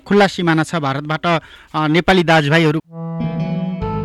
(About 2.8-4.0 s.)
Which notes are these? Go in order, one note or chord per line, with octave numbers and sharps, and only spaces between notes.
E3
D#3 A#3
F#3
G#1 A4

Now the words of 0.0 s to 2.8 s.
खुल्ला सिमाना छ भारतबाट। नेपाली दाजुभाइहरू